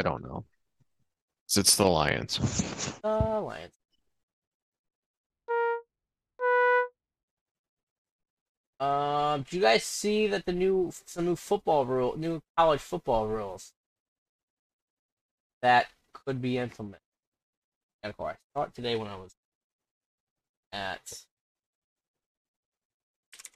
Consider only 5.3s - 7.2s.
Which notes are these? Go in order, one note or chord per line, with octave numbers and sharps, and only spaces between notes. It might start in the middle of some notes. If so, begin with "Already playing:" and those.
A#4
B4